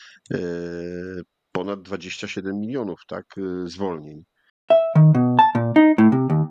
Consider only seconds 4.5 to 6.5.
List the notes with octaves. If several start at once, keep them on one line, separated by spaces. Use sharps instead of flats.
E5
D#3
B2
A5
A#2
D#4
A2
C3
D#2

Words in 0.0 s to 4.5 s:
e, ponad 27 milionów tak, e, zwolnień.